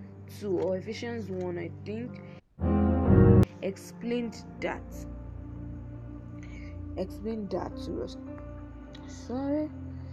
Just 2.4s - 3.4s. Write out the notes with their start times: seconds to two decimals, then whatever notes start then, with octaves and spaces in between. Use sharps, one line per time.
2.59 E2 F3 G#3 C4
3.02 F#1 C2 F#2 A#2 D#3 F#3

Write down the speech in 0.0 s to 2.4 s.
2 or ephesians 1 i think